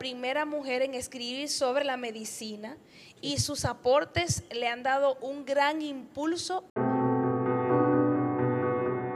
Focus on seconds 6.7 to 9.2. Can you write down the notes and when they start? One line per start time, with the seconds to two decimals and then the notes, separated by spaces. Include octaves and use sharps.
6.76 B2 A3 C4
7.00 B2
7.23 B2
7.46 B2
7.69 B2 B3 D4
7.93 B2
8.15 B2
8.39 B2
8.62 B2
8.86 B2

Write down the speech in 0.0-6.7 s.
primera mujer en escribir sobre la medicina y sus aportes le han dado un gran impulso